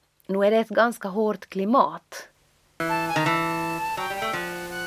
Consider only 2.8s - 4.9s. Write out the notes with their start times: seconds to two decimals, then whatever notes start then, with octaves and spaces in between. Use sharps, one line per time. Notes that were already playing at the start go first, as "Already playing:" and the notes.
Already playing: E3
2.89 A5
3.08 G#5
3.16 D#3 A#5
3.25 E3 A5
3.97 F#3 G5
4.10 G3
4.16 G5
4.22 A3
4.33 F3 F#5
4.69 F#5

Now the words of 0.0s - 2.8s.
nu är det ett ganska hårt klimat.